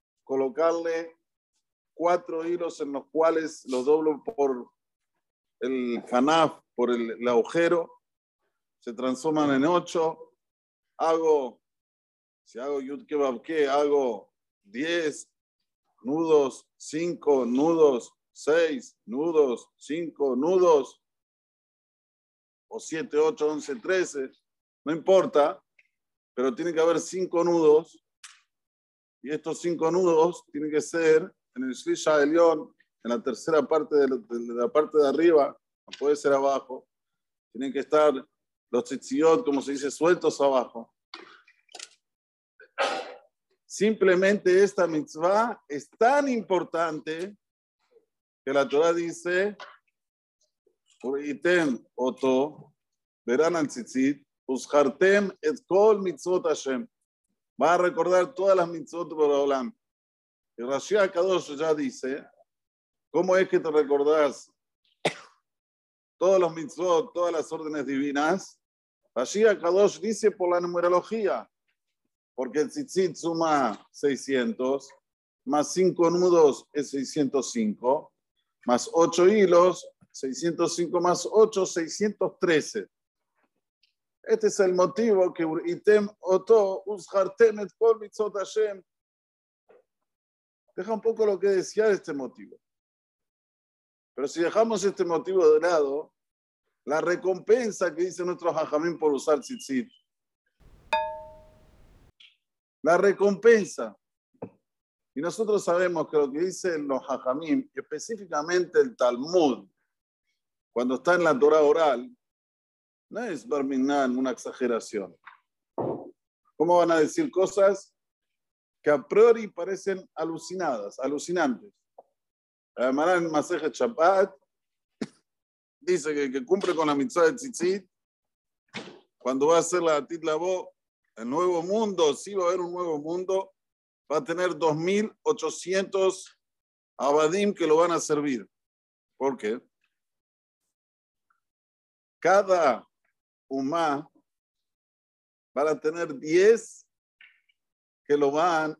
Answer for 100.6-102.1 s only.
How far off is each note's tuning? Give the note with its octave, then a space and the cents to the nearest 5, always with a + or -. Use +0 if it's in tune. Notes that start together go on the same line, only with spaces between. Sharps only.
D#5 +0 A5 +35